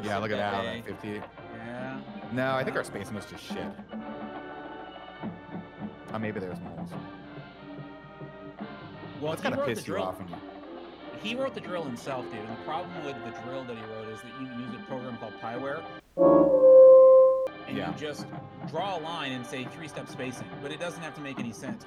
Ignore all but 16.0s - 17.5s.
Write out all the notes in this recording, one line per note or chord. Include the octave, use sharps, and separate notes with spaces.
D#2 F3 D4 E4 C#5
C5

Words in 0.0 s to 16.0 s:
Yeah, look at that that 50. Yeah. No, I think our spacing was just shit. Oh, maybe there's moles. Well, That's he gotta wrote piss the you off. He wrote the drill himself, dude. And the problem with the drill that he wrote is that you use a program called Pyware,